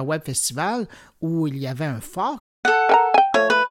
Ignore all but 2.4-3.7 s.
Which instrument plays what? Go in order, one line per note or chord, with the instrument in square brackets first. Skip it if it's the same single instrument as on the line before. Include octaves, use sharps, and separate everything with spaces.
[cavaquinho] A4 F#5
[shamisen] A#4 G5 A#5
G5 G#5
[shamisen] F3 A3 [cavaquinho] C#5
[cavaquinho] B4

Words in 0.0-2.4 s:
Web Festival, où il y avait un fort